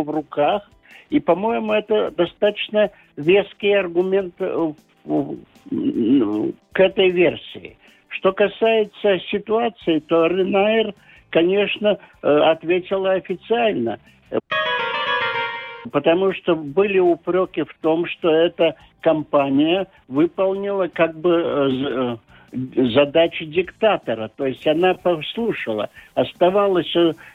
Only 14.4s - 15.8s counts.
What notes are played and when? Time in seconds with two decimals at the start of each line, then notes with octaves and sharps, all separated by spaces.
14.52 C#5 D#5
14.66 B4 C#5
14.79 A#4 C5
14.94 C5 D5
15.07 B4 C#5
15.21 A#4 C5
15.34 A#4 C5